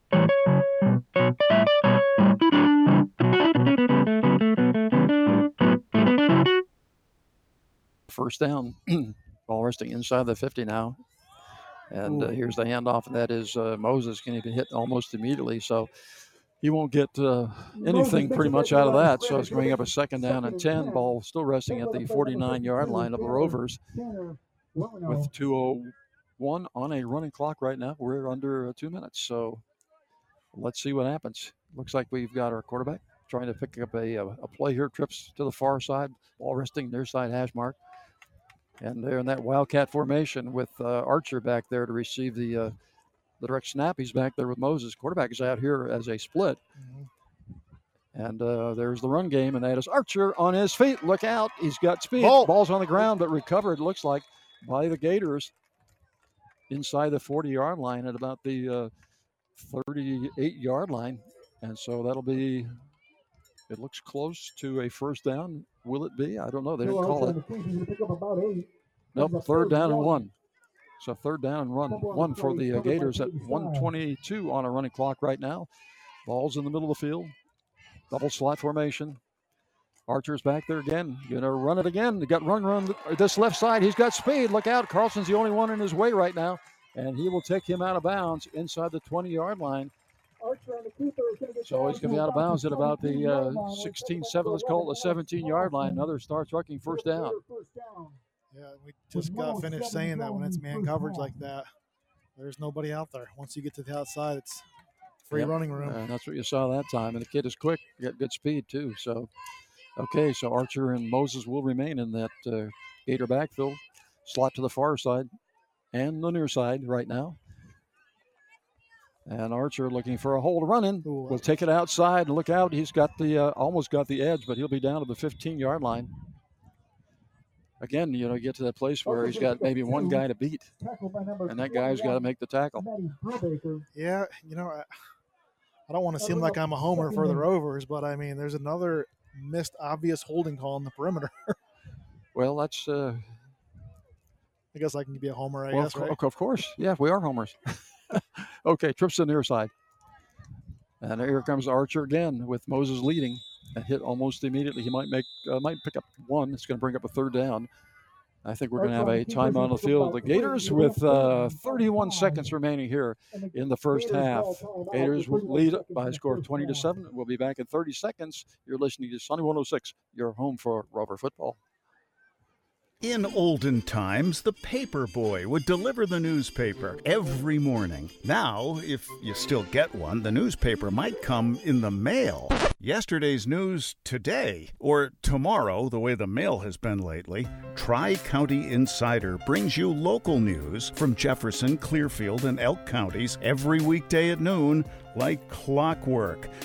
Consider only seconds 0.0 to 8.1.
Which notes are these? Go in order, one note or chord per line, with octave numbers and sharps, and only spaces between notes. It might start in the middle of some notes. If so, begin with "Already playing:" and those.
A2 E3 G3 C#5
C#5
C#3 F#3
B2 G3
B2 F#3 C#5
D5
A2 G3 E5
D5
B2 G3 C#5
A2 G3
E4
A2 F#3 D4
C#3 E3 G3
B2 F#3 E4
F#4
D4
E4
B2 F#3 D4
C#4
B3
C#3 G3 B3
A3
C#3 F#3 B3
A3
B2 F#3 B3
A3
C#3 E3 G3 B3
D4
A2 G3
A2 F#3 B3
A2 G3 A3
B3
D4
C#3 F#3 E4
F#4